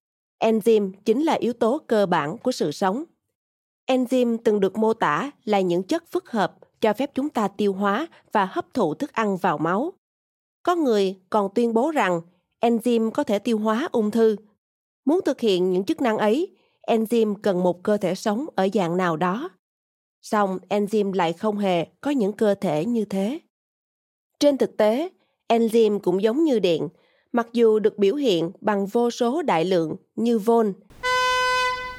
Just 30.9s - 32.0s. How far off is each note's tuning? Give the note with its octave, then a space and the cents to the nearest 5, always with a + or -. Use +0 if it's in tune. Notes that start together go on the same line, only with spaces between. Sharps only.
B4 +40